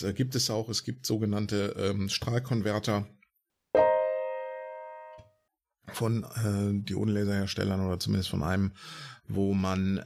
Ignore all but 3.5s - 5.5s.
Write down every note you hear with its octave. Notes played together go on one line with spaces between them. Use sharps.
C5 D#5 A#5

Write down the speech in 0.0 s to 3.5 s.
äh, gibt es auch. Es gibt sogenannte ähm, Strahlkonverter